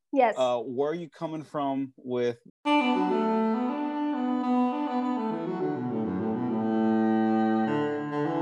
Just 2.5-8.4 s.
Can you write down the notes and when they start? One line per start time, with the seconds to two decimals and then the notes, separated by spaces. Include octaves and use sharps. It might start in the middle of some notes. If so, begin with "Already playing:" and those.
2.66 D4
2.81 B3
2.95 F#3
3.11 A3
3.54 B3
3.69 D4
4.14 B3
4.43 B3
4.72 D4
4.87 B3
5.02 B3
5.17 A3
5.31 E3
5.46 F#3
5.61 D3
5.76 B2
5.90 A2
6.05 F#2
6.20 A2
6.35 B2
6.50 A2
7.67 D3
8.11 D3
8.26 E3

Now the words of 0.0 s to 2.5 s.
Yes. Uh, where are you coming from with?